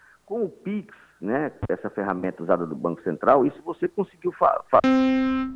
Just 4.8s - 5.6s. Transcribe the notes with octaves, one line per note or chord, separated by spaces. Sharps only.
C4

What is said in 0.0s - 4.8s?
Com o Pix, né, essa ferramenta usada do Banco Central, isso você conseguiu fa